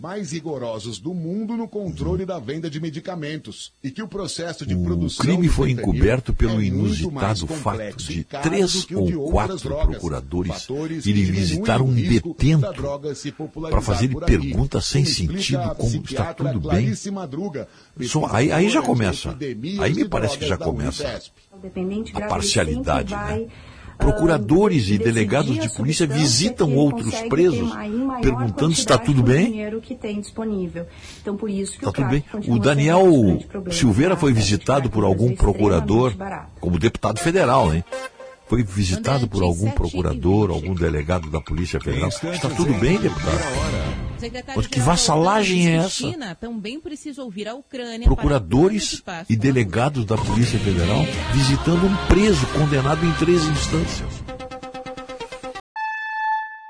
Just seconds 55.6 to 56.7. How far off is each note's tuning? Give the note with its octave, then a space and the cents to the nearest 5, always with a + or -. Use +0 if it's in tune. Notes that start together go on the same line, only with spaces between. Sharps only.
A5 -15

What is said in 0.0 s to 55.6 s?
mais rigorosos do mundo no controle da venda de medicamentos e que o processo de O produção crime do foi encoberto pelo é inusitado fato de três o ou quatro procuradores irem visitar o um detento para fazer por aqui, perguntas sem sentido, como está tudo bem. Só, aí, aí já começa. Aí me parece que já começa a parcialidade, né? Procuradores e delegados de polícia visitam outros presos perguntando se está tudo bem. Então, Está o tudo bem. O Daniel. Silveira foi visitado por algum procurador, como deputado federal, hein? Foi visitado por algum procurador, algum delegado da Polícia Federal. Está tudo bem, deputado? Mas que vassalagem é essa? China também precisa ouvir a Ucrânia Procuradores e delegados da Polícia Federal visitando um preso condenado em três instâncias.